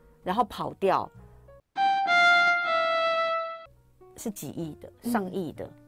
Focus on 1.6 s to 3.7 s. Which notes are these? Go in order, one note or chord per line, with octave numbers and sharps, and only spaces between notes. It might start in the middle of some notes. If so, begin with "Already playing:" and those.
G5
F5
E5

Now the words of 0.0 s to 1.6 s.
然后跑掉